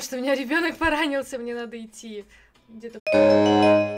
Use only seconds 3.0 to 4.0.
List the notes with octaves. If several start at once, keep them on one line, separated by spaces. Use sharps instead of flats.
D#5
G#2 C#5
D#5
F#5
D#5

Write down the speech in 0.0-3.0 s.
что у меня ребенок поранился, мне надо идти. Где-то